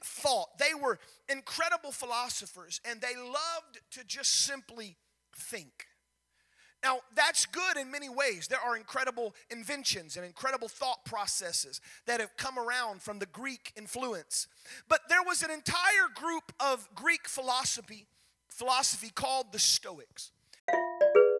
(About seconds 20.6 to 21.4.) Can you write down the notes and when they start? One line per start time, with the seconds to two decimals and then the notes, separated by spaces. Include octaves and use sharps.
20.68 F5
20.73 F4 E5
21.01 D5
21.15 G#4 B4